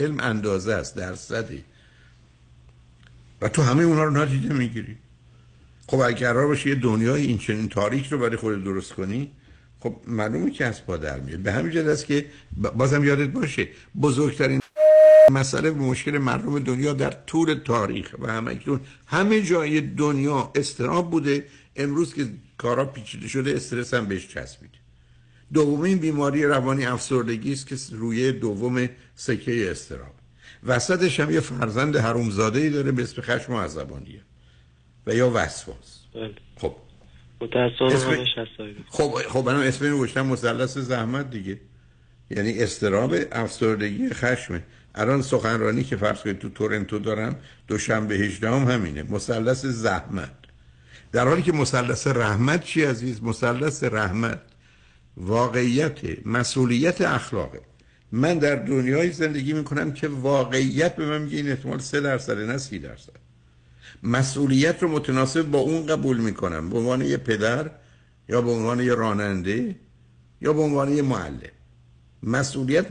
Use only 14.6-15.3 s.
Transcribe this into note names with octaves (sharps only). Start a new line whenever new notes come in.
D#5